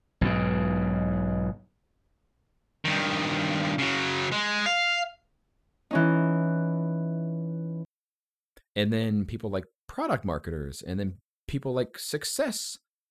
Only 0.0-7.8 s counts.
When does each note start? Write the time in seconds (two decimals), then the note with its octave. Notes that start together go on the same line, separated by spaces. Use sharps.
0.21 B1 G#2 B2
2.85 G2 D#3
3.78 C#3 F#3
4.32 G#3
4.66 F5
5.91 E3 C#4 D#4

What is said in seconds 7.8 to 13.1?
And then people like product marketers, and then people like success